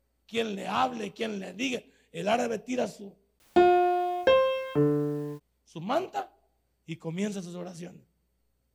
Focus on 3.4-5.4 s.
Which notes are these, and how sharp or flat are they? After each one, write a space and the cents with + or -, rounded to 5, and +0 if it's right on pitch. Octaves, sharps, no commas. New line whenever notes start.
F4 +35
C5 +10
D3 +5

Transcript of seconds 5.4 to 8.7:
su manta y comienza sus oraciones.